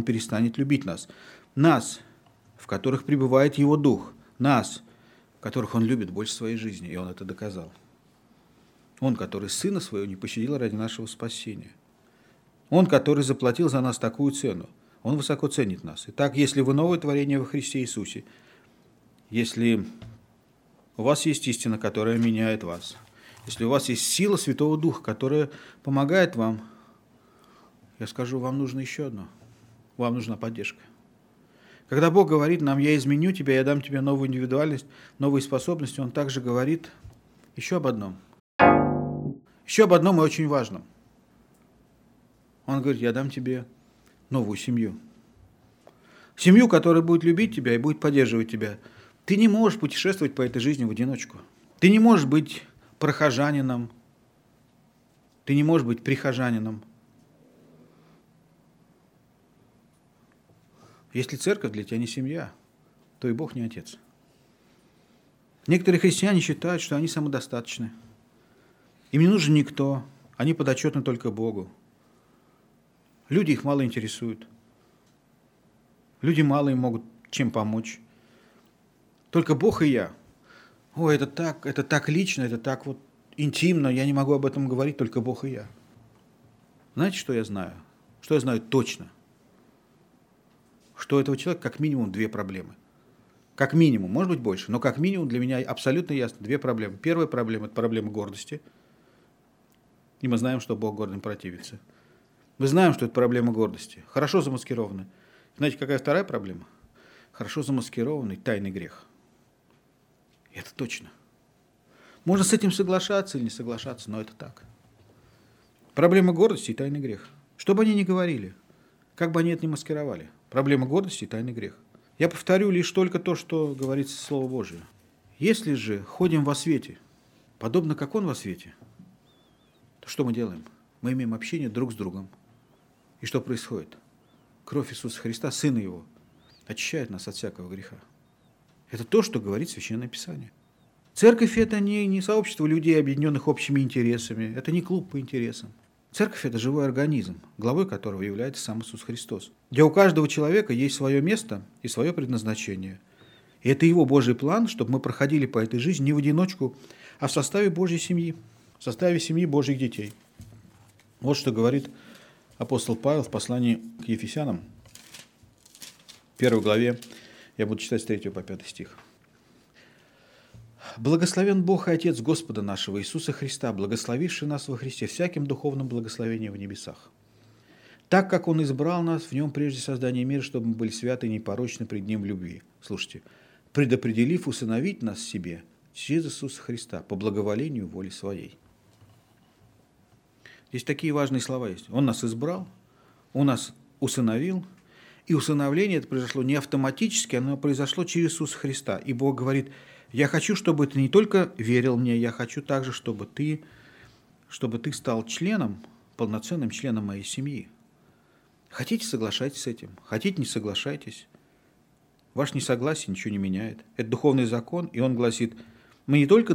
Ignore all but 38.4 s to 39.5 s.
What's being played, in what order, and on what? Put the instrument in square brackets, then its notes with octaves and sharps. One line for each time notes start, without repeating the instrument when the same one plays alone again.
[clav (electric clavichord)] G1 D2 F3 B3 C#5 G#5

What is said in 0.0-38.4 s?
перестанет любить нас? Нас, в которых пребывает Его Дух. Нас, которых Он любит больше своей жизни, и Он это доказал. Он, который Сына Своего не пощадил ради нашего спасения. Он, который заплатил за нас такую цену. Он высоко ценит нас. Итак, если вы новое творение во Христе Иисусе, если у вас есть истина, которая меняет вас, если у вас есть сила Святого Духа, которая помогает вам, я скажу, вам нужно еще одно. Вам нужна поддержка. Когда Бог говорит нам, я изменю тебя, я дам тебе новую индивидуальность, новые способности, Он также говорит еще об одном–